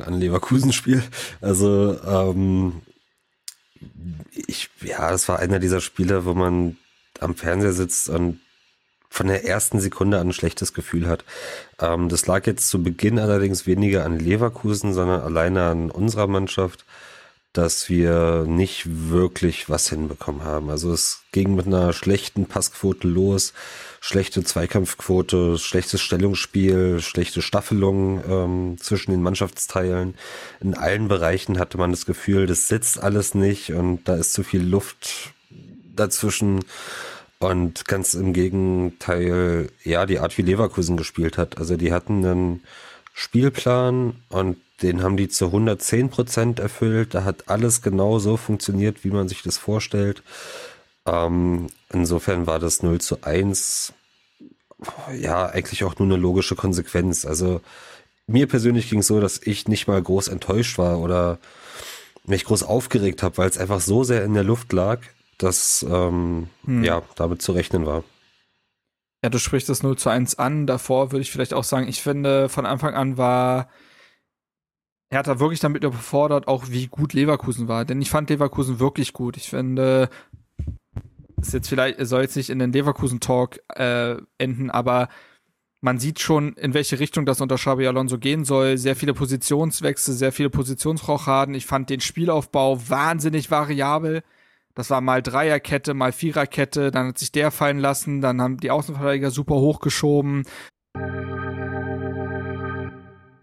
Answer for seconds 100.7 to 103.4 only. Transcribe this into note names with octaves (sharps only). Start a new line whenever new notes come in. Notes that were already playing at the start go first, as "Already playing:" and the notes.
F#2 C3 G4 A4 D#5 G5